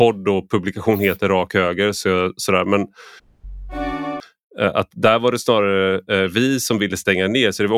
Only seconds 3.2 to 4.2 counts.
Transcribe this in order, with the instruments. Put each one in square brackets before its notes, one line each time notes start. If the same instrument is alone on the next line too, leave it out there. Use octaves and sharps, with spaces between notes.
[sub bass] F#1
[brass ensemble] D#3 D4 [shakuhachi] C#4 [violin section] F#4 D5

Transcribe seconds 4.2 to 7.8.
eh, att där var det snarare eh, vi som ville stänga ner så det var